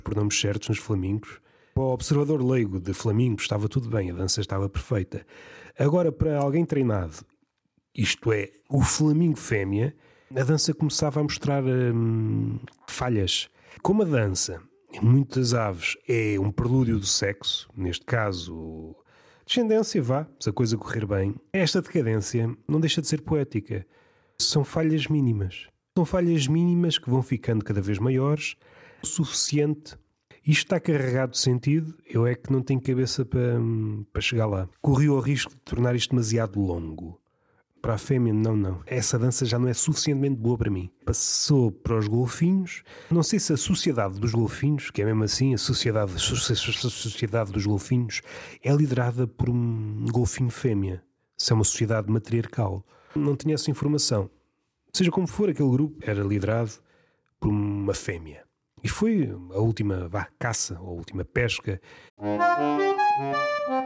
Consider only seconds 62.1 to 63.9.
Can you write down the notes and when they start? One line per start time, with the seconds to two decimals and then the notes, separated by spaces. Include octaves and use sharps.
62.20 G#2
62.39 F4
62.56 D3
62.77 G4
62.98 G#5
63.17 C#3
63.32 D5
63.69 C4